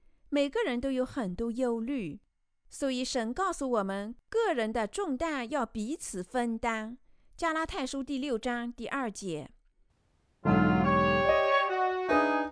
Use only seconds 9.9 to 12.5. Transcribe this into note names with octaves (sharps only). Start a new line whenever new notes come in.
B1 G#2 D3 F#3 F4
G4 C#5
D5 D#5
F#4
D4 D#4 G#4 B4 E5 G#5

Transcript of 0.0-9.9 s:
每个人都有很多忧虑，所以神告诉我们，个人的重担要彼此分担。加拉太书第六章第二节，